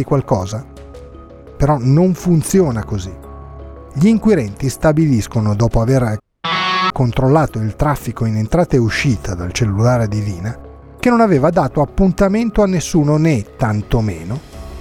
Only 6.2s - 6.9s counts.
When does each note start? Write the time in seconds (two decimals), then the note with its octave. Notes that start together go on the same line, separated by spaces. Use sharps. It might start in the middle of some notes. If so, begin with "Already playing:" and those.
6.45 E3
6.52 F#3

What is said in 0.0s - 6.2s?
di qualcosa? però non funziona così. Gli inquirenti stabiliscono, dopo aver